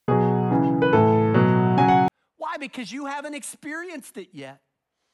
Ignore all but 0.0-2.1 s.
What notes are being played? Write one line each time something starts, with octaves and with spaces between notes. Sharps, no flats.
B2 F#3 G#4
C#3 E3
B4
A2 E3 A4
B2 F#3
C#3 F#3 G#5
F#5